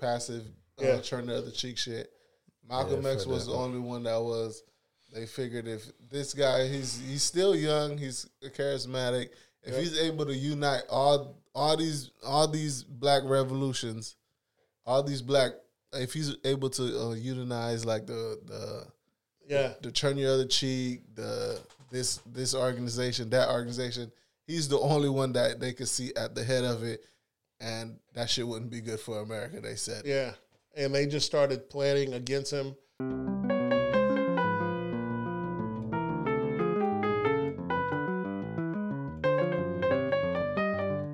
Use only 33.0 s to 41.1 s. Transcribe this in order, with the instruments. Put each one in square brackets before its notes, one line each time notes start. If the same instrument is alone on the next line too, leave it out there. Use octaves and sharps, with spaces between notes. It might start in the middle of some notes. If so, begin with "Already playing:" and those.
Already playing: [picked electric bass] C3
C2
G3
B3
[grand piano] C#5
[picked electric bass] B2
[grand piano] C#5
[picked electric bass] C2
[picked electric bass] G#3 [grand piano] C5
[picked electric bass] C#4
[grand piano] C5
[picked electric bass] F3
[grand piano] B4
[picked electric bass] G#2
F3
A#1
A#2
A#1
F3
B1
A2
B1
[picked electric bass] E3 [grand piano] A#4
[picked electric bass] D2
[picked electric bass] C3 [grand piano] A4
[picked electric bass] D2
[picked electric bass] F3 [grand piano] G#4
[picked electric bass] G#3 [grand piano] G4
[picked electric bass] G#2
[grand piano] G#4
[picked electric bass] A#1
[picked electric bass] C#3 [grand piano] A4
[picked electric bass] F#1
F2
[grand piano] B4
[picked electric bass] F#1
[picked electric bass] D3 [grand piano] B4
[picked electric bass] F#3
G2
A1
E3
G#3
C#3
D#2
[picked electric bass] D3 [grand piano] C5
[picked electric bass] F3 [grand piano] C#5
[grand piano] C5
[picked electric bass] F#2
G#1
[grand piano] C5
[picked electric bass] C3 [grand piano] C#5
[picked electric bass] G1
[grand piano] C#5
[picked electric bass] F2
[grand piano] D5
[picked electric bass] G1
[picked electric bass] G3 [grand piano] D#5
[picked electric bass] G2
[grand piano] D5
[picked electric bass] D3